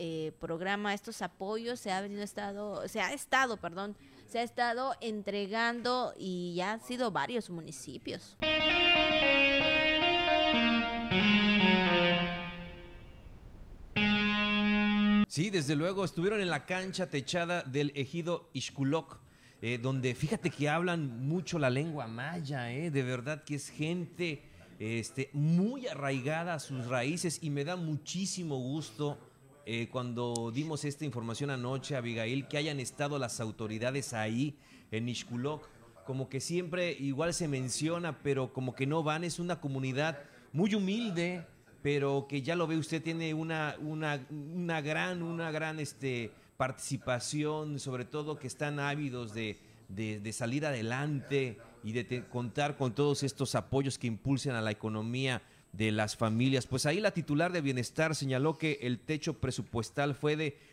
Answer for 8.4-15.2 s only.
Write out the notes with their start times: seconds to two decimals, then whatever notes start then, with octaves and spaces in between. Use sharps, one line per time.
8.43 D#4
8.60 D#4
8.69 F4
8.96 D#4
9.11 D#4
9.22 C#4
9.61 D#4
10.02 F4
10.27 D#4
10.54 A#3
11.11 F#3
11.20 G#3
11.60 F#3
11.86 F3
13.97 G#3